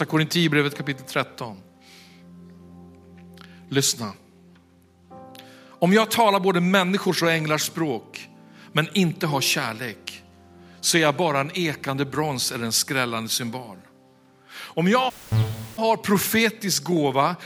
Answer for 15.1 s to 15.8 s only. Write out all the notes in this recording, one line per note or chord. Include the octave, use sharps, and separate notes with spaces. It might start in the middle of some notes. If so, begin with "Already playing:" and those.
A2